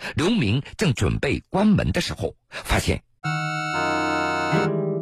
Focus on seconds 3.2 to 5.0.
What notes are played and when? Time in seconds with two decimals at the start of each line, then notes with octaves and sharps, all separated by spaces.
3.24 D#3 F#5 E6 F6
3.74 F#2 D#4 F4
4.52 D#3 E3 G3 G#3 G4